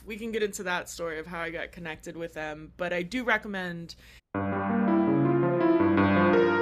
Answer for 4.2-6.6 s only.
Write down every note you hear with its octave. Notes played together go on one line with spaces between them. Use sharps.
G2
G3
A#3
E4
C#3
F4
F3
E4
G2
G2
F3
A#4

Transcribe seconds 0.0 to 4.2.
We can get into that story of how I got connected with them, but I do recommend